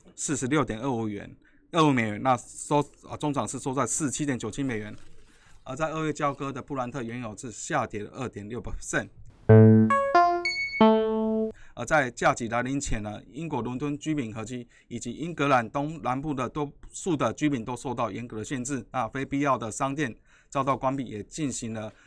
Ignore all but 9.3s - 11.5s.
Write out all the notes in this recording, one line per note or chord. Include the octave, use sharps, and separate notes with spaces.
A2
C#5
F4
C#7
A3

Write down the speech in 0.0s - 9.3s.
四十六点二五元，二五美元。那收啊中场是收在四十七点九七美元。而在二月交割的布兰特原油是下跌了二点六 percent。